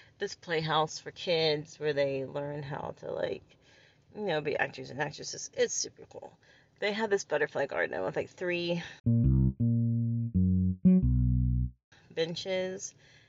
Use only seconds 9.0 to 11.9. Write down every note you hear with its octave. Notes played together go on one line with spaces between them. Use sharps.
A#2
C2
A#2
F#2
F#3
B1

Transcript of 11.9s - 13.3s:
benches